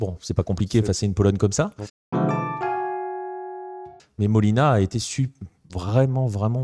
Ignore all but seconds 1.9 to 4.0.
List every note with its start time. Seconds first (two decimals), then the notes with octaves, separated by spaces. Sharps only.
2.12 B2 D3 E3 F3 G#3 E4
2.29 A5 D6
2.61 F#4 F5 G#5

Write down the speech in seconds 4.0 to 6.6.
Mais Molina a été su vraiment, vraiment.